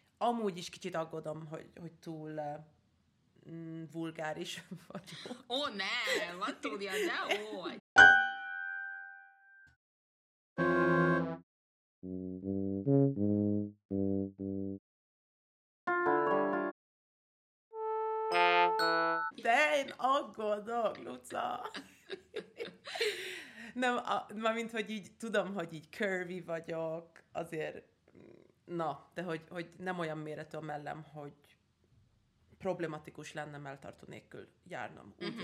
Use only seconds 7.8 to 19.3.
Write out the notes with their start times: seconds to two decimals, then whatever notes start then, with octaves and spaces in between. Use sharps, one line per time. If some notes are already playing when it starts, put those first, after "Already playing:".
7.96 G5 F#6 G6
10.58 F2 E3 F4 C5 C#5
12.03 F#2
12.43 G2
12.86 C#3
13.17 G#2
13.90 G2
14.39 G2
15.87 F4
16.06 D3 E4
16.26 G3 C#5
16.53 F4
17.74 A4
18.32 F3 A5
18.79 E3 E6 F#6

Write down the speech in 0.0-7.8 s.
Amúgy is kicsit aggódom, hogy, hogy túl mm, vulgáris vagyok. Ó, nem, van tudja, de hogy.